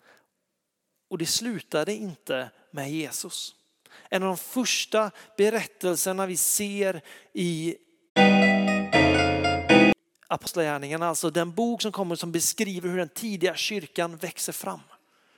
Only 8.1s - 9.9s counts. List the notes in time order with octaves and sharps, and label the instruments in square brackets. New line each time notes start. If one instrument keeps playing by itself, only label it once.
[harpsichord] D#3 G3 B3 D#4 B4
E5
D#5
F2 C#3 F3 A#3 D#4 E5
F#5
F5
F5
C3 E3 G#3 B3 D#4 F#5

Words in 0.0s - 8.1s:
Och det slutade inte med Jesus. En av de första berättelserna vi ser i